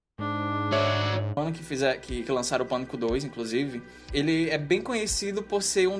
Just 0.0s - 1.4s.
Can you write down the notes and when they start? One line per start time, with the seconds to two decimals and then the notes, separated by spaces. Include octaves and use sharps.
0.19 G#2 D4
0.72 F#4 C#5 D5 E5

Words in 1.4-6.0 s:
ano que, fizer, que, que lançaram o Pânico 2, inclusive. Ele é bem conhecido por ser um,